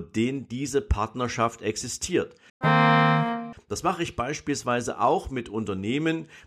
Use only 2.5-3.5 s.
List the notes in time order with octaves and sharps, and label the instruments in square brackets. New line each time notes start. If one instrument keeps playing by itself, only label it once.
[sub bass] D#3 [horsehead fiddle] A#3 [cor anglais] C4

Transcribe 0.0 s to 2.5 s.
den diese Partnerschaft existiert.